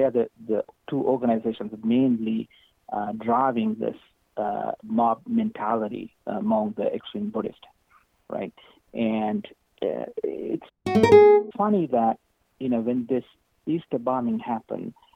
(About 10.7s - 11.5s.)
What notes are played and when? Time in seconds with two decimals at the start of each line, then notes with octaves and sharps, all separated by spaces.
10.86 F#4
10.95 A3
11.03 A#4
11.12 G#4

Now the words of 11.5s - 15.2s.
funny that you know when this Easter bombing happened,